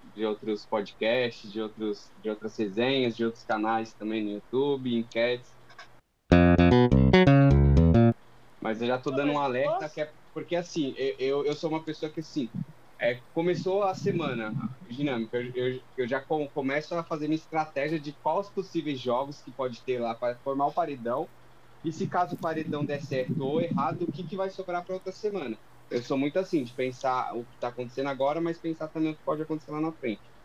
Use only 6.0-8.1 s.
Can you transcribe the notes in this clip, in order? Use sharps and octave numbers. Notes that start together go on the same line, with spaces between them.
F2
F2
B2
C2
F#3
C#3
C#2
E2
A#2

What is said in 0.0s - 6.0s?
de outros podcasts, de outros, de outras resenhas, de outros canais também no YouTube, enquetes.